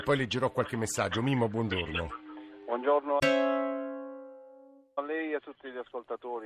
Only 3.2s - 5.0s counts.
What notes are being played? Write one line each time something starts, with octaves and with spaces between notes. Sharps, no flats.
C#4 C5 C#5 E5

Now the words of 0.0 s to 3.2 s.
e poi leggerò qualche messaggio. Mimmo, buongiorno. Buongiorno